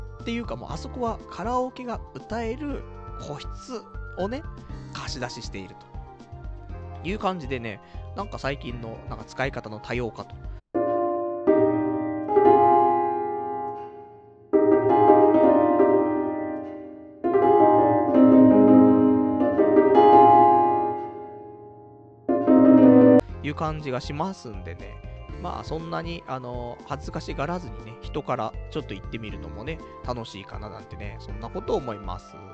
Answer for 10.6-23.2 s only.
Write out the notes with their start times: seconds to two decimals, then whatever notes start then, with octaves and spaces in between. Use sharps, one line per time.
10.74 D4 F4
11.47 D#4 G4
12.28 G#4
12.36 G4
12.45 F4 G#4
14.53 D#4 G4
14.71 D#4 G4
14.89 F4 G#4
15.08 D#4 G4
15.34 D#4
15.43 D4 F4
15.79 D#4 G4
17.24 F4
17.33 G4
17.42 F4 G#4
17.60 D#4 G4
17.78 D4 F4
18.08 D4
18.14 C4 D#4
18.32 C4 D#4
18.50 G#3 C4
18.68 C4 D#4
19.40 D4 F4
19.58 D#4 G4
19.76 D#4 G4
19.95 F4 G#4
20.13 F4 G#4
22.29 D4 F4
22.47 C4 D#4
22.58 D4
22.65 C4 D#4
22.78 C4
22.83 B3 D4
23.01 B3 D4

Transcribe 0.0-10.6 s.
ていうかもう、あそこはカラオケが歌える個室をね、貸し出ししていると。いう感じでね、なんか最近の、なんか使い方の多様化と